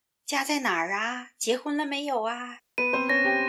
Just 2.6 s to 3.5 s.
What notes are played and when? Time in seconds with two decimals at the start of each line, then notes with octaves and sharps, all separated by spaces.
2.78 B3 B4 D#7
2.93 C4 C5
3.09 C#4 C#5 A#6
3.24 G4 G5